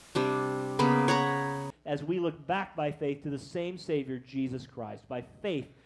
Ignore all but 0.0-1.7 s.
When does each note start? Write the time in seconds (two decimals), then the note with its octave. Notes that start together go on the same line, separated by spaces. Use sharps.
0.15 C3 G3 D4
0.79 C#3 A#3 B3 B5
1.08 C#5 F#5 A#5 B5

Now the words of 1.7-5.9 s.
as we look back by faith to the same Savior, Jesus Christ. By faith,